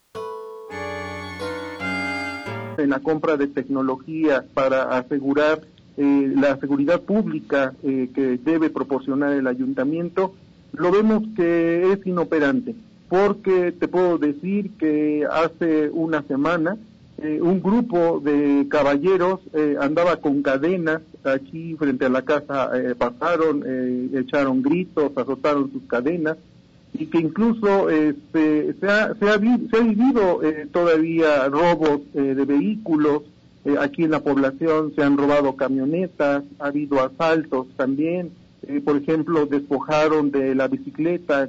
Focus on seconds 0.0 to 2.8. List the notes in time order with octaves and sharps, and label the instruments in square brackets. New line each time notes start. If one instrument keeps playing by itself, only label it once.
[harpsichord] A3 [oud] B4
[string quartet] F#2 D4 C#6 [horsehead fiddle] G#4 D5
[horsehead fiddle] D#4 [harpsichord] F4 B4
[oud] F#2 [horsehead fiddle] D4 F5 [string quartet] G#4 G6
[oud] A2 G3 A#3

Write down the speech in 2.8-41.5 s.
en la compra de tecnología para asegurar eh, la seguridad pública eh, que debe proporcionar el ayuntamiento, lo vemos que es inoperante, porque te puedo decir que hace una semana eh, un grupo de caballeros eh, andaba con cadenas aquí frente a la casa, eh, pasaron, echaron gritos, azotaron sus cadenas y que incluso este, se, ha, se, ha, se, ha, vivido todavía robos de vehículos, aquí en la población se han robado camionetas, ha habido asaltos también, por ejemplo, despojaron de la bicicleta